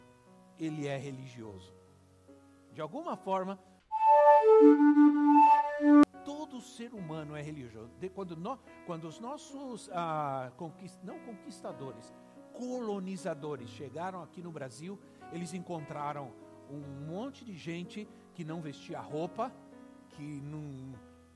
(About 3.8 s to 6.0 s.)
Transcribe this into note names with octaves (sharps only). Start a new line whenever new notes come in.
A5
D5
A5
A4
D4
D4
D4
D4
A5
D5
D5
D4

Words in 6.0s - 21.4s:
todo ser humano é religioso. De, quando, quando os nossos ah, conquist, não conquistadores, colonizadores chegaram aqui no Brasil, eles encontraram um monte de gente que não vestia roupa, que não,